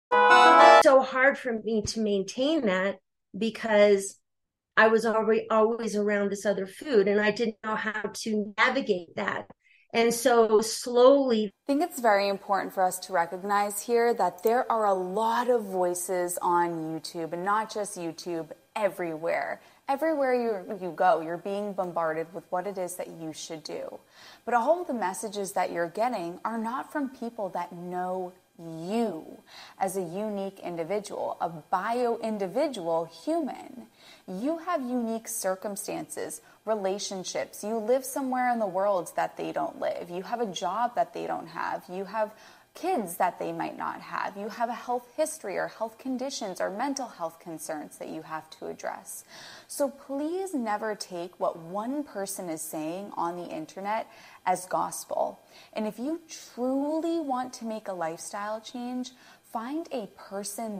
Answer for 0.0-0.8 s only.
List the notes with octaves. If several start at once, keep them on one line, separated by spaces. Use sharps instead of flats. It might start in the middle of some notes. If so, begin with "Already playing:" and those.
G#3 B4
B3 F4 F#5 E6
C#4 E4 G#5
F4 A#4 D5 E5 A5